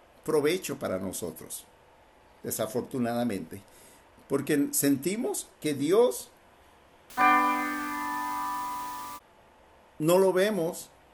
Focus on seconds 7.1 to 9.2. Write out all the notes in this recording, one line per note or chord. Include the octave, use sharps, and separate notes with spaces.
B3 D4 G5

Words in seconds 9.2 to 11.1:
no lo vemos